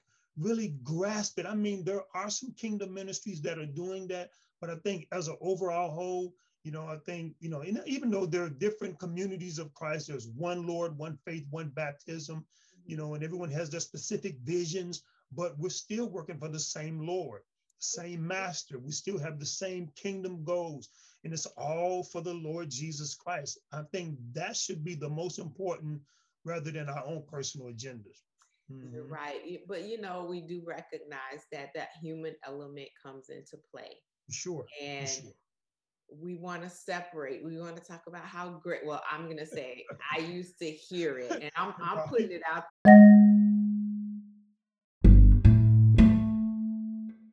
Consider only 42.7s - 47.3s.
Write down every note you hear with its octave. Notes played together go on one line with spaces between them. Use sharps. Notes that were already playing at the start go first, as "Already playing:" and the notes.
G#3 D#5 F#5 A#6
G1
A2
A3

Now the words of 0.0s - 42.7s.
really grasp it. I mean, there are some kingdom ministries that are doing that, but I think as an overall whole, you know, I think, you know, even though there are different communities of Christ, there's one Lord, one faith, one baptism, you know, and everyone has their specific visions, but we're still working for the same Lord, same master. We still have the same kingdom goals, and it's all for the Lord Jesus Christ. I think that should be the most important rather than our own personal agendas. Mm-hmm. Right. But you know, we do recognize that that human element comes into play. Sure. And sure. We want to separate. We want to talk about how great. Well, I'm gonna say I used to hear it, and I'm I'm putting it out